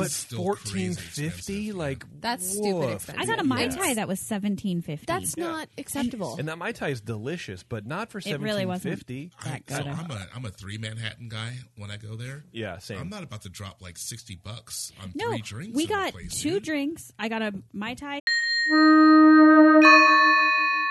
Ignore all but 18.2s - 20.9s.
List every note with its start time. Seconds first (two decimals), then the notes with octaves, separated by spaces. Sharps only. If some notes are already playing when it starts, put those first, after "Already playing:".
18.27 A#6
18.68 D#4
19.82 C#6 A6 D#7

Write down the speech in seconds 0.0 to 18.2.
But That's still fourteen crazy fifty, expensive, like That's stupid expensive. I got a mai Yeah. tai that was seventeen fifty. that's Yeah. not acceptable. And that mai tai is delicious, but not for It seventeen really wasn't. fifty. I, That so good. I'm a I'm a three Manhattan guy when I go there. Yeah, same. I'm not about to drop like sixty bucks on no, three drinks. we got place, two dude. drinks. I got a mai tai.